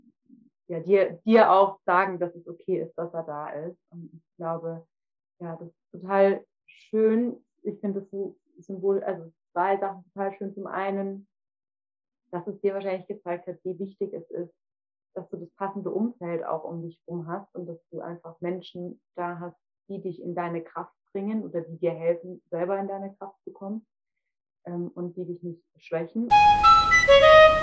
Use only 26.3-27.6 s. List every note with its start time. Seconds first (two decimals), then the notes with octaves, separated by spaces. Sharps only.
26.31 G#5
26.64 E6
26.91 B6
27.08 C#5
27.22 D#5